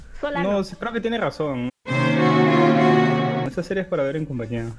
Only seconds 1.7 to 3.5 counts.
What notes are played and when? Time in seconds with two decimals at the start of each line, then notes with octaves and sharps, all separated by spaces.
1.88 C3 D#3 A#3 C#4 C5
2.18 F#4
2.48 F4
2.79 F#4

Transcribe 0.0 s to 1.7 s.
Sola no. No, sí, creo que tiene razón.